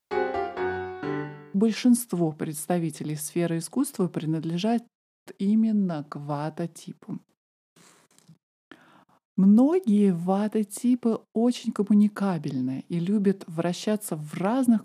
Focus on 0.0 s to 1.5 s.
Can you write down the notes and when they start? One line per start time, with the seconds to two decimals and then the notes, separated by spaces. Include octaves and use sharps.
0.11 G3 F#4 G#4
0.15 C4
0.34 F4 G4
0.57 F#2 F#4
1.03 D3 G3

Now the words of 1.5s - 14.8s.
большинство представителей сферы искусства принадлежат именно к вата-типу. Многие вата-типы очень коммуникабельны и любят вращаться в разных